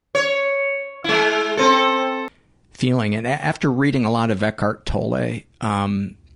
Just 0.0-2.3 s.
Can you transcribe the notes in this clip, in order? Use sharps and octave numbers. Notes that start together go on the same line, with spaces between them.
C#5
G#3 E4
C4 A4